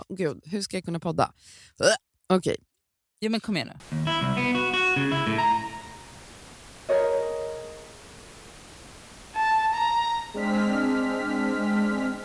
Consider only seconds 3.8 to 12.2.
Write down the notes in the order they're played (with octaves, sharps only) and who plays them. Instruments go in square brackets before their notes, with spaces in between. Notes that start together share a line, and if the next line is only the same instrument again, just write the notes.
[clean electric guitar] D#2
E4
C2
B3
F#4
F#4
C#3
E4
A2
A#5
[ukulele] G#4 A#4 C#5 D#5
[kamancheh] A5
A#5
[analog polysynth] G#3 C4 D4 F6 B6